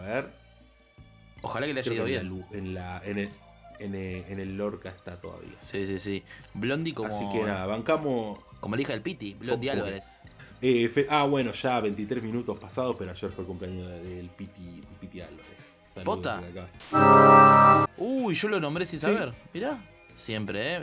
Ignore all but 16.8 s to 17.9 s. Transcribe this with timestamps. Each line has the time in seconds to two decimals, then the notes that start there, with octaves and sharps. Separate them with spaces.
16.94 G#2 C#3 G3 D#4 G4 E6